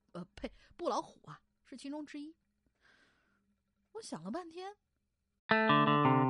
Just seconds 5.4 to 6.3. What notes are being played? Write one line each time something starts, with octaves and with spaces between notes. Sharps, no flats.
A3
D3
D3
C3